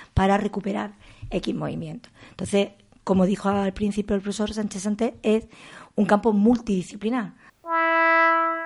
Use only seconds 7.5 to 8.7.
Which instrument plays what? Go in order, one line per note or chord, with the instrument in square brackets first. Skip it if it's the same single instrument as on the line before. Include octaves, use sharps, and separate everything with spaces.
[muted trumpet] E4